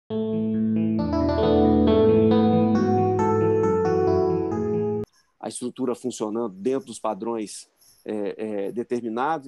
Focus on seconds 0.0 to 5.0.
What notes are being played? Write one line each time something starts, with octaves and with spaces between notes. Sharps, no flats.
A2 A3
E3
A2
E3
E2 D4
E4
B2
D4
A3
E2 B3
B2
G#2 A3
E3
G#2 B3
E3
G#2 F#4
E3
G#2 A4
E3
F#2 A4
E3 F#4
F#2 E4
E3
A2 G#4
E3